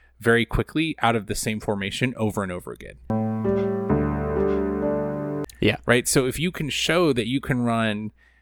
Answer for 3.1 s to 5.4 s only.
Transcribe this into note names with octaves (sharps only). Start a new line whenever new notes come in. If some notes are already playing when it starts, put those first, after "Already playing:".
Already playing: A2
G3
D2
G3
D4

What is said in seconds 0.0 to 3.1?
very quickly out of the same formation over and over again.